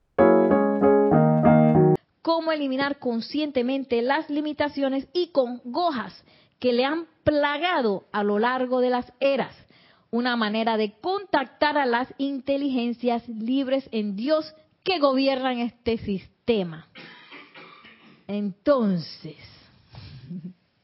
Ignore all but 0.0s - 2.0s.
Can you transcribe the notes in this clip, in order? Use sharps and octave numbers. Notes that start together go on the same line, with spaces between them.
F#3 A#3 E4 G#4 C#5
G#3 C#4 G#4 C#5
G#3 C#4 G#4 C#5
D#3 A#3 D#4
D#3 A#3 D#4
D#3 F#3